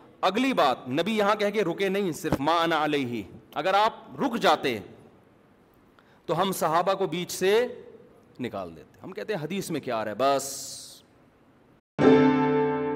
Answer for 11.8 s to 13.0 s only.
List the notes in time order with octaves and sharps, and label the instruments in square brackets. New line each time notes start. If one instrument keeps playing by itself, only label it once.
[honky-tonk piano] D3 C4 A4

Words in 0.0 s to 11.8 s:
اگلی بات نبی یہاں کہہ کے رکے نہیں صرف ماں علیہ اگر آپ رک جاتے تو ہم صحابہ کو بیچ سے نکال دیتے ہم کہتے ہیں حدیث میں کیا آ رہا ہے بس